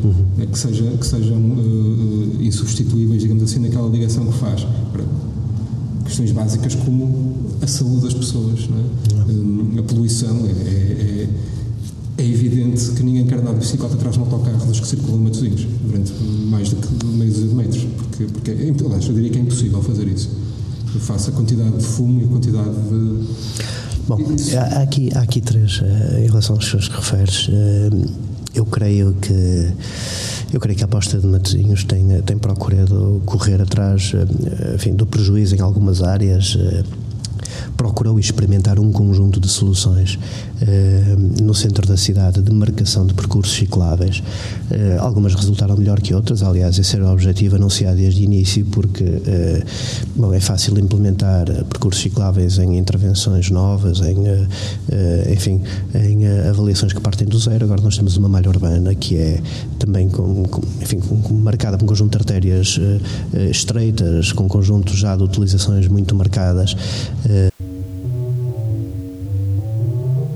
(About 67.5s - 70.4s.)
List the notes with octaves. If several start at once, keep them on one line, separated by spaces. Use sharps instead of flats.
F#2
F#2
B2
B2
A2
F#2
F#2
G2
A2
B2
C3
D#3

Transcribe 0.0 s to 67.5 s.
Uhum. É, que, seja, que sejam uh, insubstituíveis, digamos assim, naquela ligação que faz. Para questões básicas como a saúde das pessoas, é? uhum. a poluição é, é, é é evidente que ninguém quer andar de bicicleta atrás de um autocarro dos que circulam em Matosinhos durante mais que meio dúzia de metros, porque, porque é, aliás, eu diria que é impossível fazer isso. Faço a quantidade de fumo e a quantidade de. Bom, há aqui, há aqui três, eh, em relação aos que referes, eh, eu creio que eu creio que a aposta de Matosinhos tem, tem procurado correr atrás eh, enfim, do prejuízo em algumas áreas procurou experimentar um conjunto de soluções eh, no centro da cidade de marcação de percursos cicláveis. Eh, algumas resultaram melhor que outras, aliás, esse era o objetivo anunciado desde o início, porque eh, bom, é fácil implementar percursos cicláveis em intervenções novas, em, enfim, em avaliações que partem do zero. Agora nós temos uma malha urbana que é também com, com enfim, com, marcada por um conjunto de artérias estreitas, com conjuntos já de utilizações muito marcadas